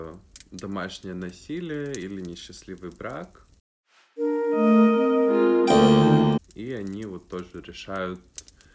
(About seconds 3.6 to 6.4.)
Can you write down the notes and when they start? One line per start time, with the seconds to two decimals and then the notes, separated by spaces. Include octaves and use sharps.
4.18 D4 A#4
4.55 A3 D#5
4.96 C4
5.27 G#3 F4
5.68 D2 F3 A#3 G5
5.98 D#3